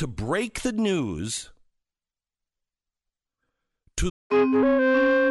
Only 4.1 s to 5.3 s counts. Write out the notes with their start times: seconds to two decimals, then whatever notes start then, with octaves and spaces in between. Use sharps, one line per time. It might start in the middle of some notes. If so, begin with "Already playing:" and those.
4.31 C4 G#4
4.53 G#4
4.63 C#5
4.79 C5
4.94 C#4